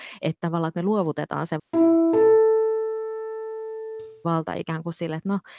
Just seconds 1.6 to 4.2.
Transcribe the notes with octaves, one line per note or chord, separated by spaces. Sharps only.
E4
A4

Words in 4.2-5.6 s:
valta ikään kuin sille, että no